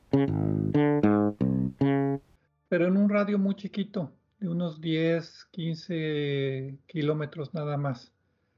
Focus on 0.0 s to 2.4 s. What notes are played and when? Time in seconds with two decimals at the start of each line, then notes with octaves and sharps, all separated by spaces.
0.13 C#3
0.28 G#1
0.74 D3
1.03 G#2
1.41 C2
1.81 C#3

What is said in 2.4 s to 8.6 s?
pero en un radio muy chiquito, de unos 10, 15 kilómetros nada más.